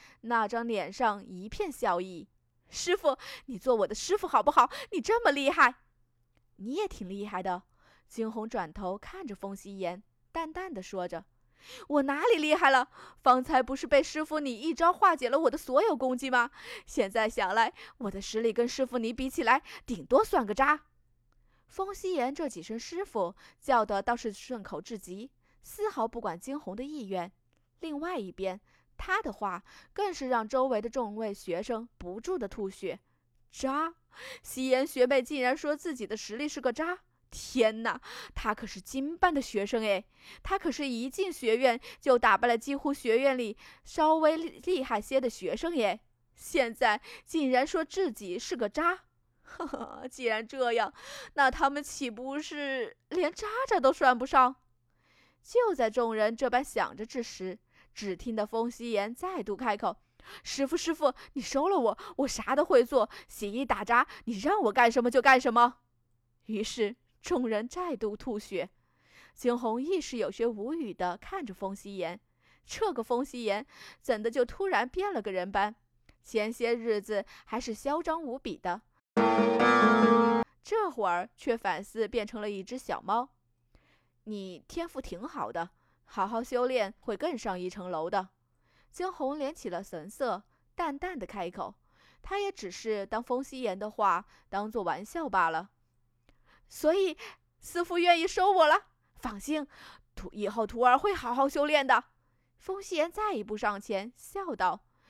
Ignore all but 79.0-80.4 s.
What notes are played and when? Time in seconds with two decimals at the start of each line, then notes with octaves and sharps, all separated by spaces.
79.17 A2 A#3
79.38 A#3
79.59 A#2 B3
79.81 A3
80.03 A#3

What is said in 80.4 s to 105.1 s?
这会儿却反似变成了一只小猫。你天赋挺好的，好好修炼会更上一层楼的。惊鸿敛起了神色，淡淡的开口：“他也只是当风夕颜的话当做玩笑罢了。所以，师傅愿意收我了。放心，徒以后徒儿会好好修炼的。”风夕颜再一步上前，笑道